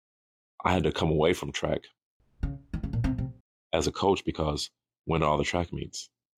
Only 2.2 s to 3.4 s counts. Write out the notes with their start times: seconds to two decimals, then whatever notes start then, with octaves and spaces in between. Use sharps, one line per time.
2.43 C#3
2.73 D#3
2.83 C#3
2.93 A#2
3.04 C3
3.18 C3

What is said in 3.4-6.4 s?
as a coach because when are all the track meets?